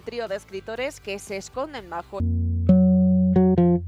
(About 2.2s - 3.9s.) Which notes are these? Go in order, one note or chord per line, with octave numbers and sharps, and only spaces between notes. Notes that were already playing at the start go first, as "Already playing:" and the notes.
Already playing: F2 A#3
F#3
F#3
F3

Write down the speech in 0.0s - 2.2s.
trío de escritores que se esconden bajo